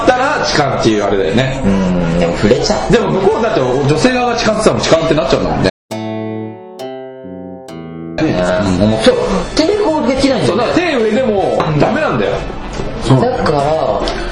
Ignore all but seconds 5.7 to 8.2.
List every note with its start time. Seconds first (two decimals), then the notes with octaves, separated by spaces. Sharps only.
5.91 A2 F#3 A3
6.79 C3
7.24 F#2
7.68 E2 A2